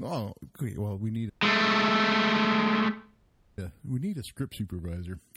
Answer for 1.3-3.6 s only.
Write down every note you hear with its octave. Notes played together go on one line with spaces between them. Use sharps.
G#3 A3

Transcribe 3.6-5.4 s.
a we need a script supervisor,